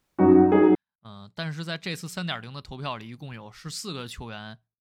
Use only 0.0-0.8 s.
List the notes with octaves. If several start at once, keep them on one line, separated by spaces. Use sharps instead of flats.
F#2 F#3 D#4 F#4
F#3 D#4 G#4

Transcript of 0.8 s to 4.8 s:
嗯，但是在这次三点零的投票里，一共有十四个球员